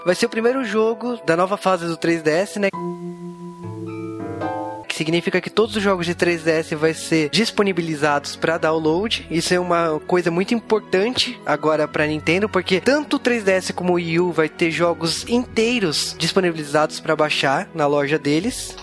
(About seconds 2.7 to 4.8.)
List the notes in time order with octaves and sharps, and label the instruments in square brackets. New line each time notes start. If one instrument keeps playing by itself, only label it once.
[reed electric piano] F3 F4 [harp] C5 [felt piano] B5
[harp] A2
D#6 E6 D7
[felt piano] G2 D#3
[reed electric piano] D#4 D#5 [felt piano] C5 F#5 G5 [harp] A5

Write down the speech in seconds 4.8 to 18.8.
Que significa que todos os jogos de 3DS vai ser disponibilizados para download. Isso é uma coisa muito importante agora para Nintendo, porque tanto o 3DS como o Wii U vai ter jogos inteiros disponibilizados para baixar na loja deles.